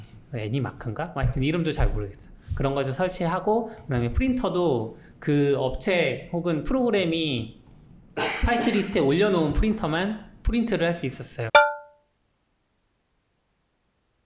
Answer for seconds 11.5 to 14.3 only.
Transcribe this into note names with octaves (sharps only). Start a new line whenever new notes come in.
D5 A5 F6 F#6